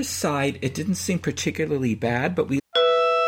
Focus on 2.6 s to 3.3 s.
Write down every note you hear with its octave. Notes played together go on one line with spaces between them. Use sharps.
B4 E5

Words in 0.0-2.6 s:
side, it didn't seem particularly bad, but we